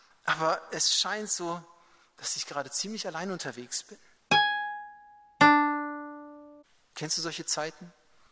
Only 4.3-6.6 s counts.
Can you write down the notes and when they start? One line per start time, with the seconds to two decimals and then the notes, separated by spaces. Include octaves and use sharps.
4.31 G#5
5.41 D4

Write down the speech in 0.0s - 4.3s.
aber es scheint so, dass ich gerade ziemlich allein unterwegs bin.